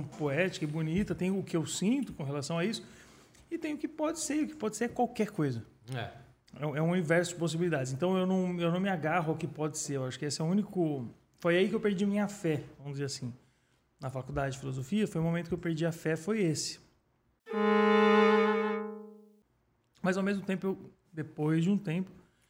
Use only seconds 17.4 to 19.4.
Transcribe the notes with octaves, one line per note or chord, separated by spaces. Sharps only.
G#3 A4